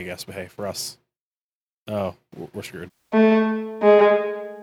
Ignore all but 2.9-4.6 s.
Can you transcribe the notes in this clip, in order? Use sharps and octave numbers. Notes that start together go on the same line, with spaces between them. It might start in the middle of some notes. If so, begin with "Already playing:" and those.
A3
G#3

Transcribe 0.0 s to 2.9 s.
guess. But hey, for us, oh, we're, we're screwed